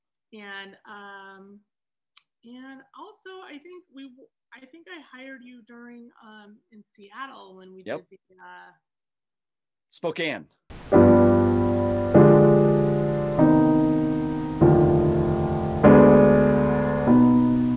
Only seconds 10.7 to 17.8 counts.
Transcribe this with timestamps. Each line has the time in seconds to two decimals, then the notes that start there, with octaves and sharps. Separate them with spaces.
10.92 G2 F3 B3 D4 G4
12.14 D3 F3 G#3 D4 G4
13.38 C3 D#3 B3 D#4
14.61 F1 D#2 D3 F3
15.83 D2 D3 G#3 B3 D4
17.07 B2 B3 D#4